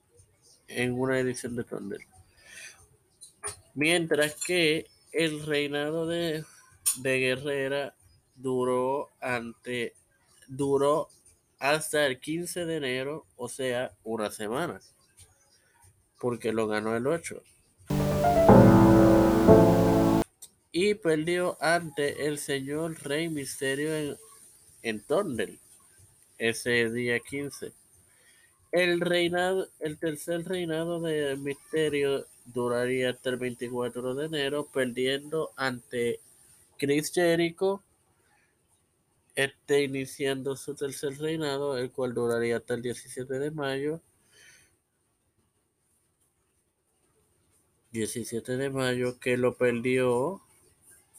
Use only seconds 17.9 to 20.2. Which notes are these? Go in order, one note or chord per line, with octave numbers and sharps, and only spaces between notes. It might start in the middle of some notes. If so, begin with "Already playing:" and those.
Already playing: D2 D3 G3
D5
D5
F5
E5
B1 A2 E3 G3 C5
A1 A2 F3 A3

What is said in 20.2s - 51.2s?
y perdió ante el señor Rey Misterio en, en ese día 15. El reinado, el tercer reinado de Misterio duraría hasta el 24 de enero, perdiendo ante Chris Jericho, este iniciando su tercer reinado, el cual duraría hasta el 17 de mayo. 17 de mayo, que lo perdió